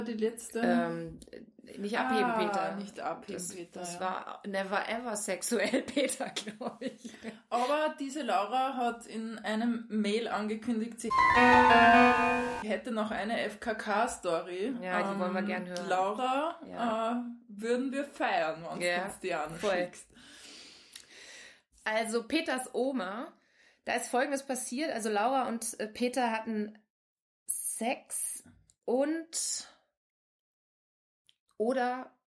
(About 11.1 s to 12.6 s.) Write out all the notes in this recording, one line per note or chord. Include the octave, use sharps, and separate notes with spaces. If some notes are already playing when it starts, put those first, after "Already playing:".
Already playing: C6 C7
B5 B6
A6
B3 A#5 A#6
A5 A6
A#3 G#6
G6
B3